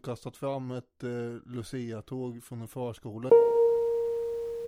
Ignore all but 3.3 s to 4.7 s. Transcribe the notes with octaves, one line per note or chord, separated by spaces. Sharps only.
A#4